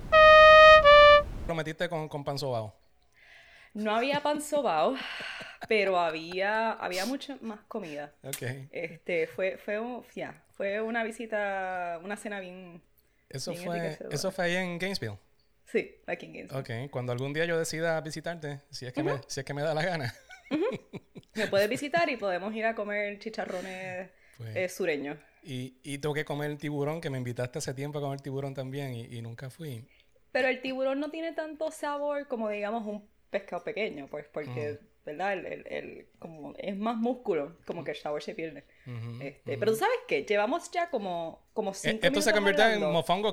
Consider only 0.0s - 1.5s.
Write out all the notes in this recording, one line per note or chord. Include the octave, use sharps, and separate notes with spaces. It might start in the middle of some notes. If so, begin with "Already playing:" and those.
D#5
D5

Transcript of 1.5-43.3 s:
lo metiste con, con pan sobao? No había pan sobao, pero había, había mucha más comida. Ok. Este, fue, fue, un- fue una visita, una cena bien, Eso bien fue, eso fue ahí en Gainesville. sí, aquí en Gainesville. Ok. Cuando algún día yo decida visitarte, si es que, me, si es que me da la gana. Me puedes visitar y podemos ir a comer chicharrones Pues- eh, sureños. Y, y tengo que comer el tiburón, que me invitaste hace tiempo a comer tiburón también y, y nunca fui. Pero el tiburón no tiene tanto sabor como, digamos, un pescado pequeño, pues, porque, Mm. ¿Verdad? El, el- el- como, es más músculo, como que el sabor se pierde. este, Pero tú sabes qué, llevamos ya como, como Eh, cinco Esto se convirtió en. Mofongo